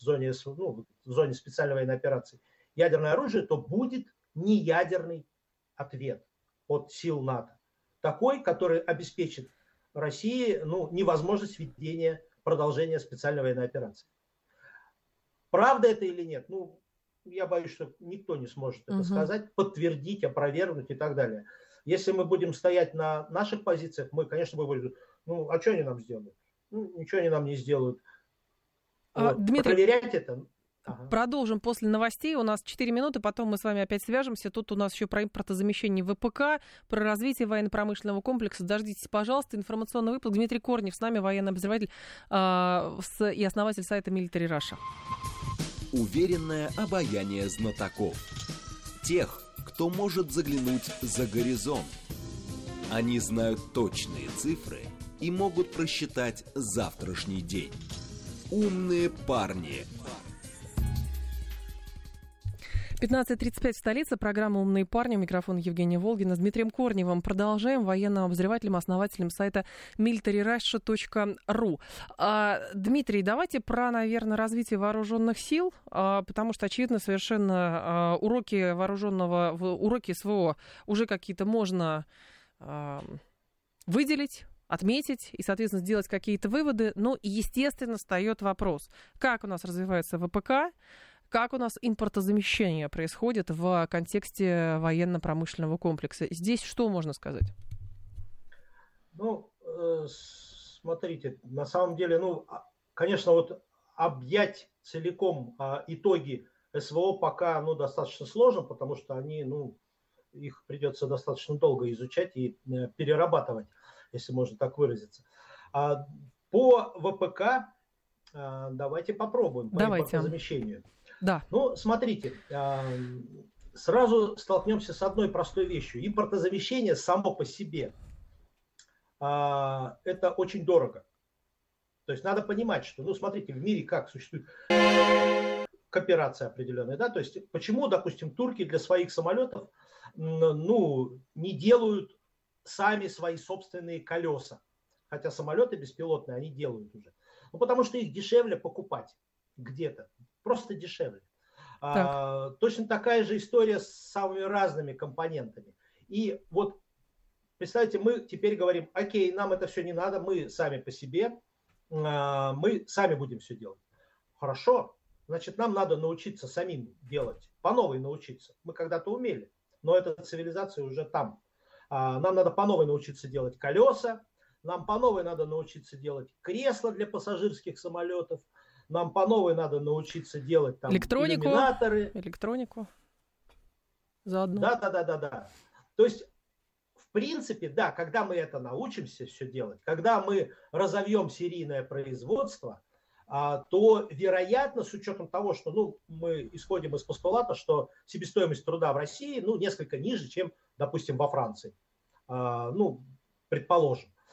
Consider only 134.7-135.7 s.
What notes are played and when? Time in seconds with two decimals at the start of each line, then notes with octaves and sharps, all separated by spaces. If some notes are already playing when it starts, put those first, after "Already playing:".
Already playing: G#3 F4 G#4 C5